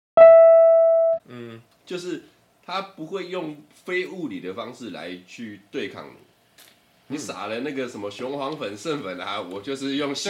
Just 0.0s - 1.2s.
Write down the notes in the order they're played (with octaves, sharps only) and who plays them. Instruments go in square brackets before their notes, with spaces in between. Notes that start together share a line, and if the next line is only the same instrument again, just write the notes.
[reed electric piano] E5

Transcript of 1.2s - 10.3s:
嗯，就是他不会用非物理的方式来去对抗你。你撒了那个什么雄黄粉、圣粉啊，我就是用吸。